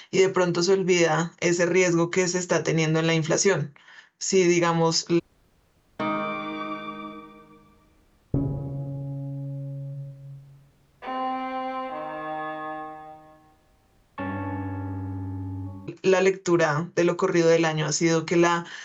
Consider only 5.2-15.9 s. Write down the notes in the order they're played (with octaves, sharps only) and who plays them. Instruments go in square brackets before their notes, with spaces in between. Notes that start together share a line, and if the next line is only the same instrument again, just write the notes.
[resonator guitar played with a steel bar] D#3 [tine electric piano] G#3 [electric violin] D#4 D6
[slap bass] C#3 C#4
[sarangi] C4
D#3
[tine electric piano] G2 C#4 A5 C#6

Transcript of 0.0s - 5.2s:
y de pronto se olvida ese riesgo que se está teniendo en la inflación si digamos